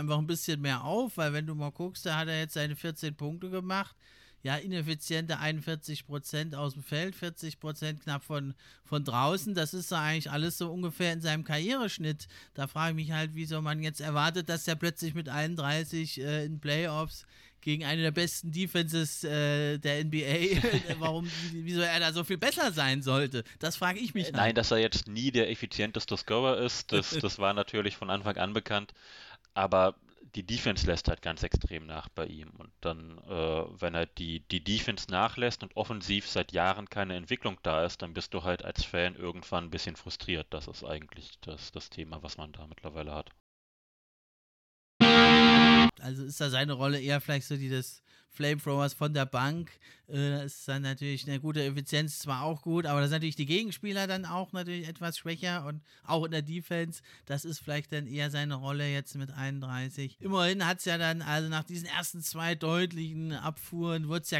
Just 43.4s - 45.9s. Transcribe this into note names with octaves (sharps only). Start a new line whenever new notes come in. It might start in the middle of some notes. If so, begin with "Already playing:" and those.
A#3 G4